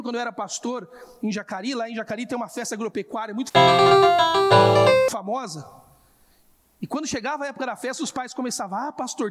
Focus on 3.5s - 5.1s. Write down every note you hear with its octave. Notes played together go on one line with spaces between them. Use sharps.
C3 F3 E4
G4
G4
F4
G4
F4
E4
G4
A2 E3 G3 B4
D5
C5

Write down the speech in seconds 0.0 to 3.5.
quando eu era pastor em Jacari, lá em Jacari tem uma festa agropecuária muito